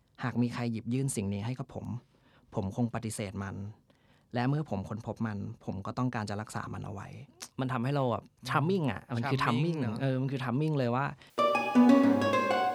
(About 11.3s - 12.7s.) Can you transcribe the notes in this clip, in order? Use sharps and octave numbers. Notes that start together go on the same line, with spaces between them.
D5
G#5
B3
C#4
G#2
C#5
C5
F#5